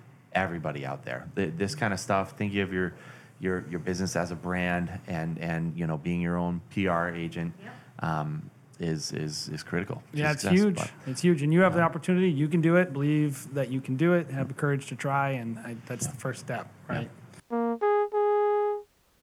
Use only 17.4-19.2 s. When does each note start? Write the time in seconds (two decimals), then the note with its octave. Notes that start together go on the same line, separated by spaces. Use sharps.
17.51 A#3
17.82 G#4
18.13 G#4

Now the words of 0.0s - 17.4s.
everybody out there. Th- This kind of stuff. Thinking of your your your business as a brand, and and you know being your own PR agent. Yep. Um, is is is critical. Yeah, it's success, huge. but- It's huge, and you have the opportunity. You can do it. Believe that you can do it. Have the courage to try, and I, that's the first step, right?